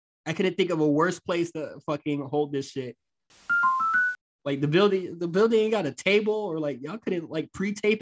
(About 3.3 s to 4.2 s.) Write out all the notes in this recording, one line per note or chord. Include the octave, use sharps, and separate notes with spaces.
F6
C6
E6
F#6